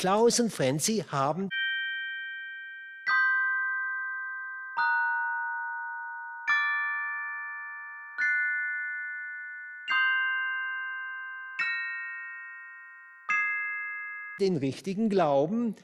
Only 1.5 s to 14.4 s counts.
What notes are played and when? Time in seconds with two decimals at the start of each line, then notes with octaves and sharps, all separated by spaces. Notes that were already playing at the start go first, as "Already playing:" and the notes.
Already playing: G6 A#6 D7 G7
3.07 C6 D#6 G6 B6
4.77 A#5 D#6 F#6
6.48 D6 F6 A6 D7
8.18 F#6 A6 C7
9.88 C6 D#6 G6 C7 F7
11.59 F6 A#6 C#7 E7
13.29 D#6 G#6 C7 E7